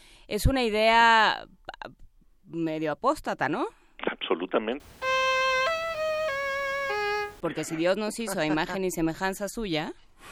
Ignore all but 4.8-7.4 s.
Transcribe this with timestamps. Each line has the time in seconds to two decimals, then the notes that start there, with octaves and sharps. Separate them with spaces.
5.04 C5
5.66 E5
5.97 D#5
6.28 C#5
6.90 G#4